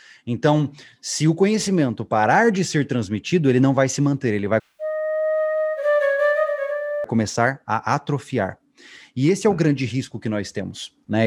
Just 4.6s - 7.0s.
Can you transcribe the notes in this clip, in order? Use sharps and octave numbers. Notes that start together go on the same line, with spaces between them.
D#5
C#5
D5
C#5
D5
D#5
D5
C#5
D5